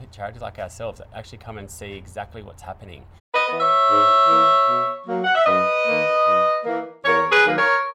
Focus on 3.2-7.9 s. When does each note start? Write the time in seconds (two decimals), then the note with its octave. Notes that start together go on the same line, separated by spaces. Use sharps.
3.34 B4 D#5
3.48 E3 B3
3.61 C#5 E5
3.88 G#2
4.27 E3 A#3
4.67 B2
5.07 F#3 A#3
5.25 F#5
5.35 E5
5.46 F#2 B4 D#5
5.86 D#3 A#3
6.26 F#2
6.66 E3 A#3
7.05 E2 A#4 C#5
7.32 G#4 B4
7.45 D#3 F#3 A#3
7.58 A#4 C#5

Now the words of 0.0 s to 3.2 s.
charities like ourselves that actually come and see exactly what's happening.